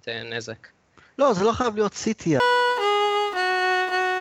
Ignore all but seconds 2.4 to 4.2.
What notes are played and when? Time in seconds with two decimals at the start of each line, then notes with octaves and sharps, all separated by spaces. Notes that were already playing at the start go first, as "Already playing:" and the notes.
Already playing: B4
2.80 G#4
3.35 F#4
3.90 F#4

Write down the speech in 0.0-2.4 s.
אה, נזק. לא, זה לא חייב להיות סיטי,